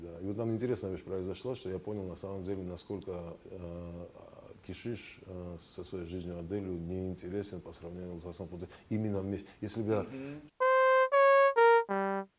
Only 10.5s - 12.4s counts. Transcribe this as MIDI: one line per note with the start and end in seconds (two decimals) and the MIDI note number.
10.61 11.04 72
11.13 11.48 73
11.57 11.78 70
11.89 12.20 55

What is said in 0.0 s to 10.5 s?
Да. И вот нам интересная вещь произошла, что я понял на самом деле, насколько э, Кишиш э, со своей жизнью Аделю не интересен по сравнению с Ларсом фон Именно вместе. Если бы я mm-hmm.